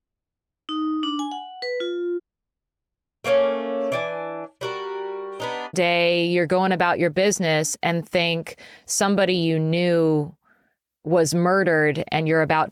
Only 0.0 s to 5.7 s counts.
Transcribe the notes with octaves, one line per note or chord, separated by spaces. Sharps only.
D#4
D4
G#5
F#5
B4
F4
A3 A#3 C4 C#4
E3 D4 G#5
G3 F#4 A#4
B3 D4 D#4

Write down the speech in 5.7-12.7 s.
day you're going about your business and think somebody you knew was murdered and you're about